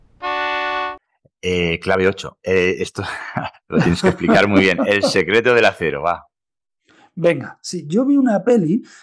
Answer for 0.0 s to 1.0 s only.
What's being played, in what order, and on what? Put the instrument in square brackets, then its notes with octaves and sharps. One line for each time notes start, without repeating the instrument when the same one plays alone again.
[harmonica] D4 F#4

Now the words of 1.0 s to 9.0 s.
Eh, clave 8. Eh, esto lo tienes que explicar muy bien. El secreto del acero, va. Venga, sí, yo vi una peli,